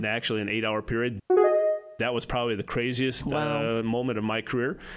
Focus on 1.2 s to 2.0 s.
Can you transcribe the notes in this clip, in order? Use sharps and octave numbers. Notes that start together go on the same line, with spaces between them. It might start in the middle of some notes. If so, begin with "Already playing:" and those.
F#4
G#4
D#5